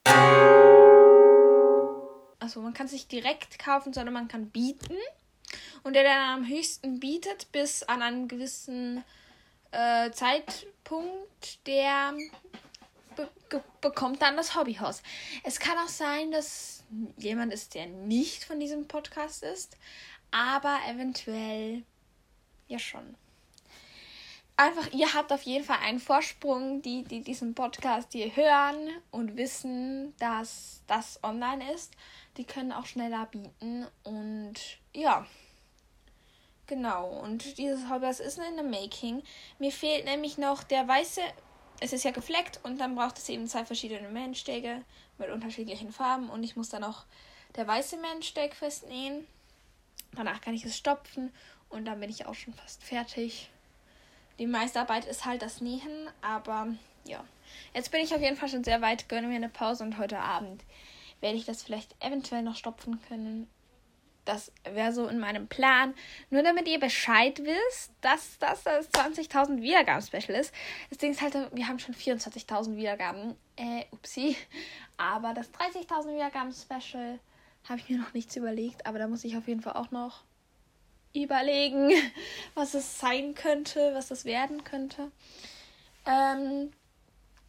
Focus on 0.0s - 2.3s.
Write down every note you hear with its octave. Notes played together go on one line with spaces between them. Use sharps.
C3 C#4 D4 G#4